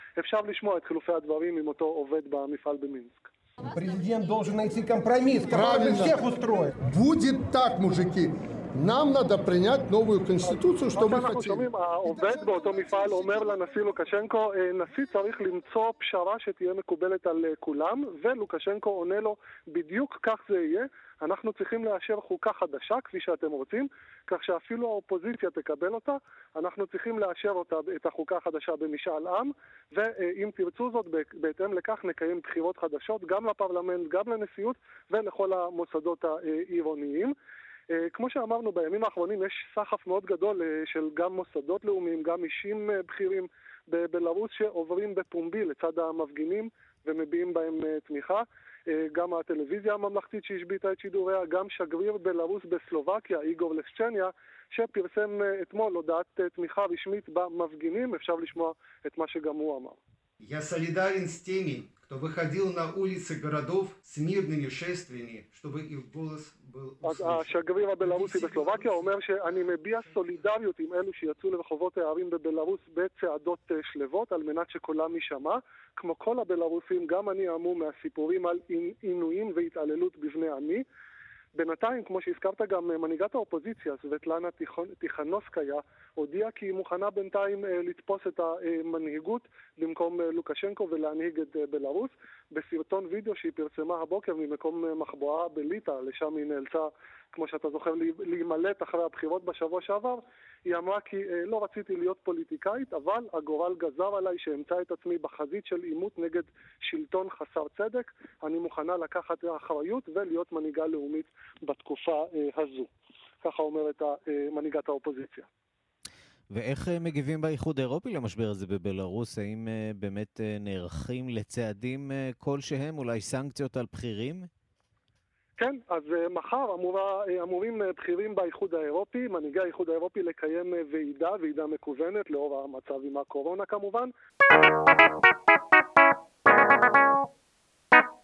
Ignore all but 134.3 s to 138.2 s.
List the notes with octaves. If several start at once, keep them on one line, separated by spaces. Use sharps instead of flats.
C#5
D#2 D#3 A#3 G#4 B4
F#4 A#4
C#4 E4
E4 G#4
F#4 A#4
E4 G#4
D#4 F#4
C#4 E4
A#2 G#3 B3 C#4
C#4
C#4
B3
C#4
B3 D#4